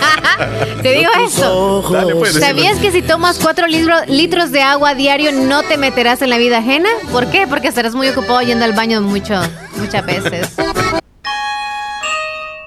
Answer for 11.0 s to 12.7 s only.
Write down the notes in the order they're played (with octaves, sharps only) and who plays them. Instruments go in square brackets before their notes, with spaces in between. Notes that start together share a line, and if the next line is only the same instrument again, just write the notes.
[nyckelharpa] G#5 [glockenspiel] C#6 A#6
[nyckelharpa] D#5 [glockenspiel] D6 E7 F7